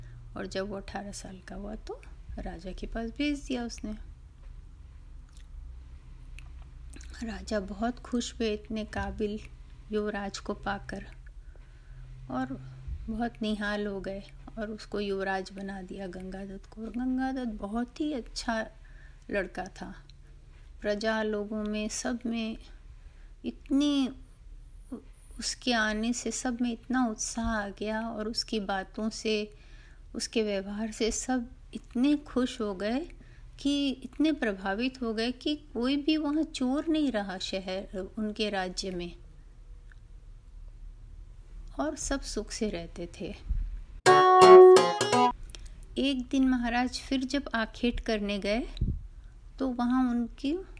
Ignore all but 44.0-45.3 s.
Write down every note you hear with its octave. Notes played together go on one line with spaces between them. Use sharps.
D3 F#4
F#3 A3 C#4
F3 G#4
G#4
B3